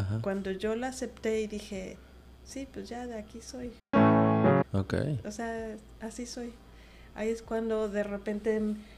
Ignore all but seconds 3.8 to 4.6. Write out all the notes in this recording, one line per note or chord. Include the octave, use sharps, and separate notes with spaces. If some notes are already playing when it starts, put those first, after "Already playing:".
A2 E3 A3 C#4
C#3 F#3